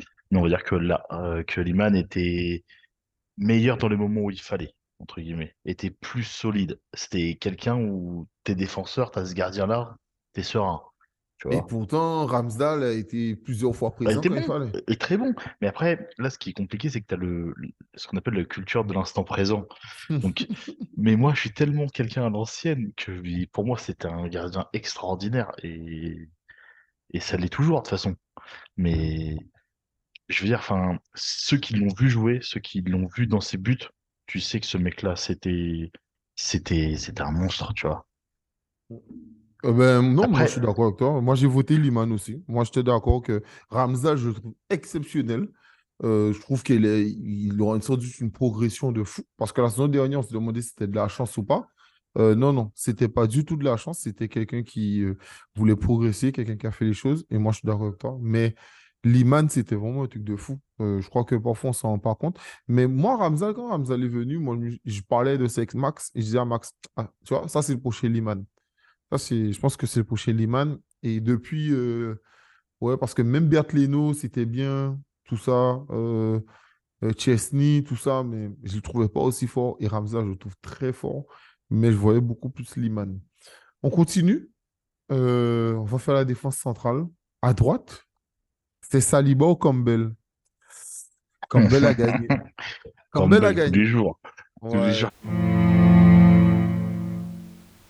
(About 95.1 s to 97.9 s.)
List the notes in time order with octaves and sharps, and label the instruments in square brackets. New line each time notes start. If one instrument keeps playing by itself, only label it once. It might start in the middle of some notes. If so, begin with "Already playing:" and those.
[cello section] F2 A2 F3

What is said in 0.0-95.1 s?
On va dire que là, que Liman était meilleur dans les moments où il fallait entre guillemets, était plus solide. C'était quelqu'un où tes défenseurs, t'as ce gardien-là, t'es serein. Et pourtant, Ramsdale a été plusieurs fois bah, présent il fallait. Et très bon. Mais après, là, ce qui est compliqué, c'est que tu as le, ce qu'on appelle la culture de l'instant présent. Donc, mais moi, je suis tellement quelqu'un à l'ancienne que pour moi, c'était un gardien extraordinaire. Et, et ça l'est toujours, de toute façon. Mais je veux dire, enfin, ceux qui l'ont vu jouer, ceux qui l'ont vu dans ses buts, tu sais que ce mec-là, c'était, c'était, c'était un monstre, tu vois. Euh, ben, non, moi je suis d'accord avec toi. Moi j'ai voté Liman aussi. Moi j'étais d'accord que Ramza, je le trouve exceptionnel. Euh, je trouve qu'il il aura une sorte une progression de fou. Parce que la saison dernière, on se demandait si c'était de la chance ou pas. Euh, non, non, c'était pas du tout de la chance. C'était quelqu'un qui voulait progresser, quelqu'un qui a fait les choses. Et moi je suis d'accord avec toi. Mais Liman, c'était vraiment un truc de fou. je crois que parfois on s'en rend pas compte. Mais moi, Ramza, quand Ramza est venu, moi, je parlais de sexe Max et je disais à Max, ah, tu vois, ça c'est le prochain Liman. Je pense que c'est pour chez Liman. Et depuis, euh, ouais, parce que même Bert Leno, c'était bien, tout ça. euh, euh, Chesney, tout ça, mais je ne le trouvais pas aussi fort. Et Ramza, je le trouve très fort, mais je voyais beaucoup plus Liman. On continue. Euh, on va faire la défense centrale. À droite, c'est Saliba ou Campbell? Campbell a gagné. Campbell a Campbell, tous les gagné. jours. Tous les jours,